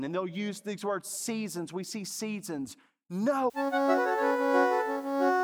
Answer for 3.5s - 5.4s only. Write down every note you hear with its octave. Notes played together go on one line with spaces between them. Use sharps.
C#4 A5
C#4 F#5
F#4 E5
B4
A4 C#5
C#5
C#4 B4
C#4
F#4
A4
C#4
C#4
F#4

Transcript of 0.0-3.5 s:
And they'll use these words seasons. We see seasons. No,